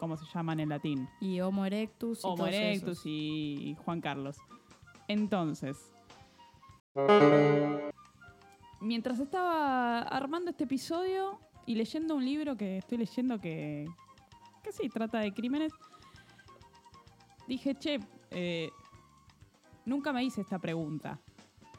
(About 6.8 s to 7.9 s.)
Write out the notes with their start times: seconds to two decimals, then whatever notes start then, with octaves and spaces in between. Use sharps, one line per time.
6.97 C#3
7.08 G#3
7.20 D3
7.31 D3